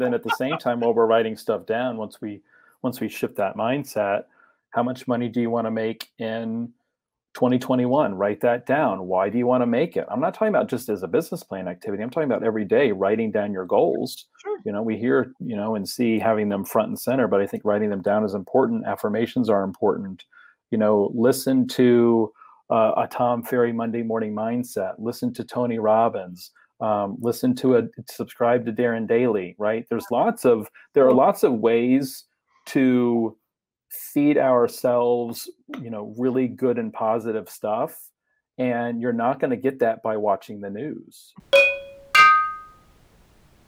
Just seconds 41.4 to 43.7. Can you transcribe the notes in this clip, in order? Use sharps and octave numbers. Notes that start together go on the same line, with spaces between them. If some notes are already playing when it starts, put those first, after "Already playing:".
C#5 D#7
D#6 G6 C7 D7 F7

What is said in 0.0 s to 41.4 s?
then at the same time, while we're writing stuff down, once we once we shift that mindset, how much money do you want to make in 2021? Write that down. Why do you want to make it? I'm not talking about just as a business plan activity. I'm talking about every day writing down your goals. Sure. You know, we hear, you know, and see having them front and center, but I think writing them down is important. Affirmations are important. You know, listen to uh, a Tom Ferry Monday Morning Mindset. Listen to Tony Robbins. Um, listen to a subscribe to Darren Daily. Right? There's lots of there are lots of ways to feed ourselves, you know, really good and positive stuff. And you're not going to get that by watching the news.